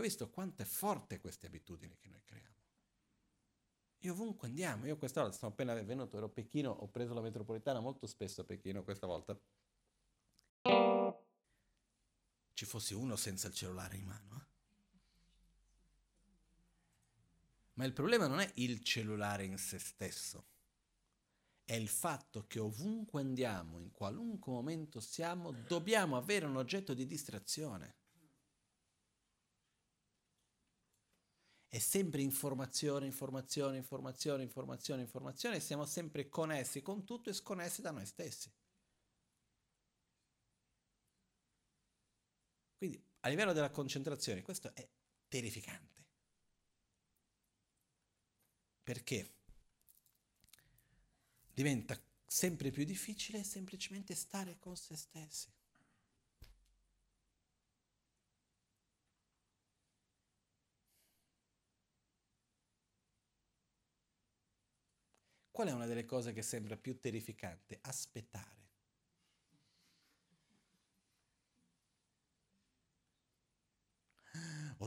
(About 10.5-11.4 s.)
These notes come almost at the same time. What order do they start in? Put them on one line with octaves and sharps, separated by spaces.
B3 G3 A#3